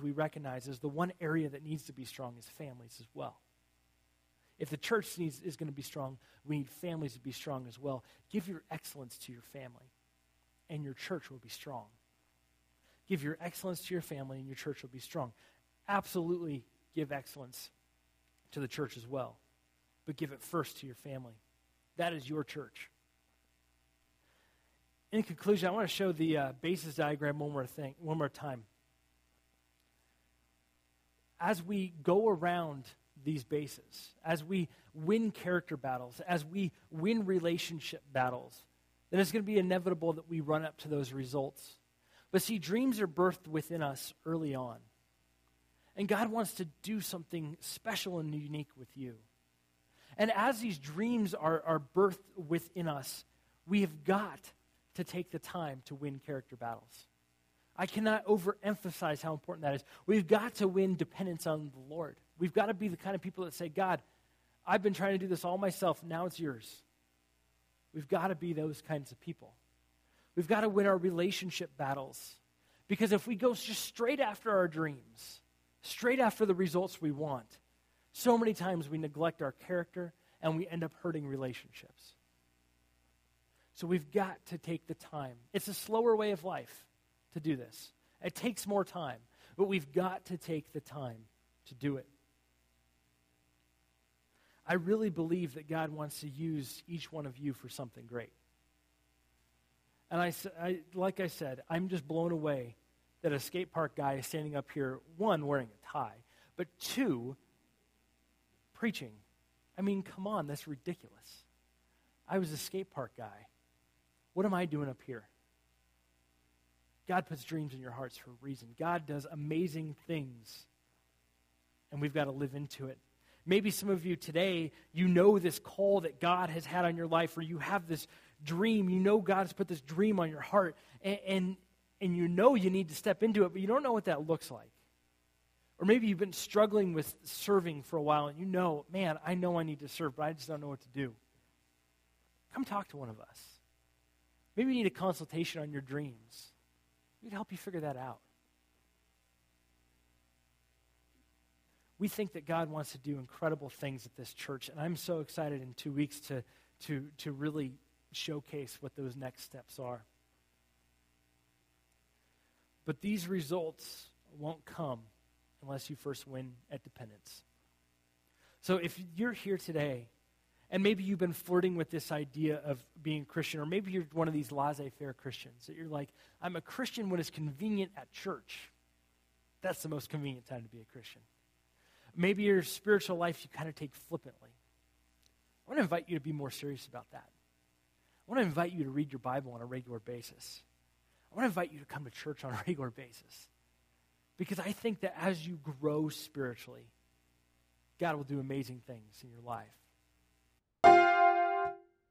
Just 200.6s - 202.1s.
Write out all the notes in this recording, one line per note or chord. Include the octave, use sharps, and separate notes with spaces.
F4 G4 F5